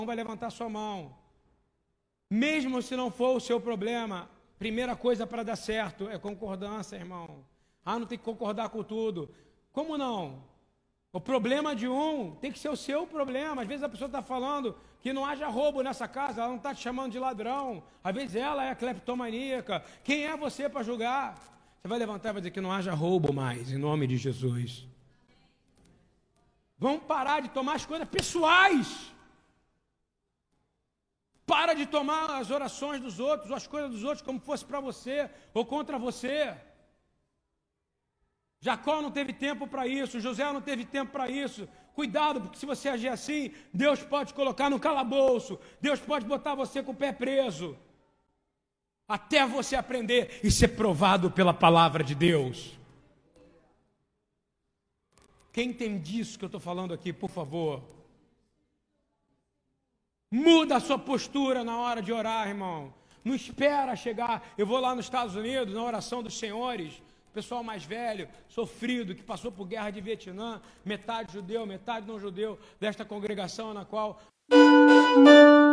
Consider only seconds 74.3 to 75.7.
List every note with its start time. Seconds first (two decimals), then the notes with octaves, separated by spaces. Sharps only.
74.52 D4 B4
74.89 B4
75.14 C#4
75.26 D4 D5